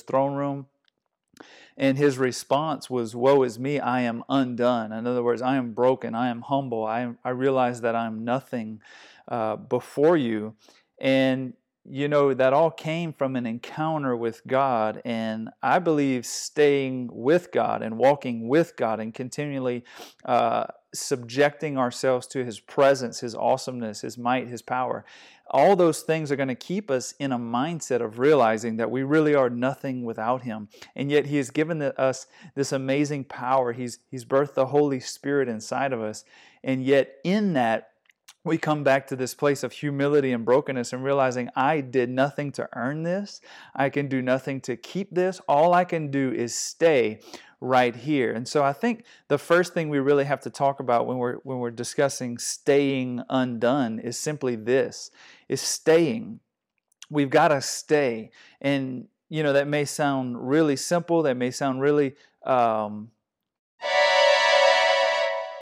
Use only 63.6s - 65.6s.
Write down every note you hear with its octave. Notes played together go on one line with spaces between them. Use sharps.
C#5 D5 E5 F#5 A#5 B5